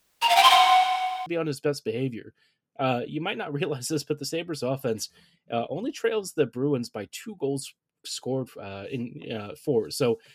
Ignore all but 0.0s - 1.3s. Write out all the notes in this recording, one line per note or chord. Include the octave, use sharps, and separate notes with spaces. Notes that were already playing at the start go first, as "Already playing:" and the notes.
A#5
F5
G5
C6
F#5